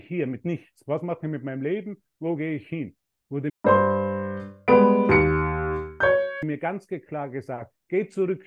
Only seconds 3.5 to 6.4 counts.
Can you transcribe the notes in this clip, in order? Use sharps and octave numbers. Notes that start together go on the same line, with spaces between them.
G2 C5 C6
G3 G#3 B3 D7
D#2 C#7
C#5 G6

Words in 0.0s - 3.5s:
hier mit nichts. Was mache ich mit meinem Leben? Wo gehe ich hin? Wurde